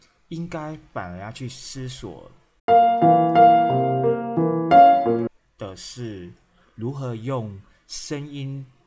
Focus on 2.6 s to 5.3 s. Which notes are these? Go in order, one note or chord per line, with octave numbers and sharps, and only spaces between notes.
A#3 F5
E3 F5
A#3 F5
C3
A#3
E3
C#4 F5
A#2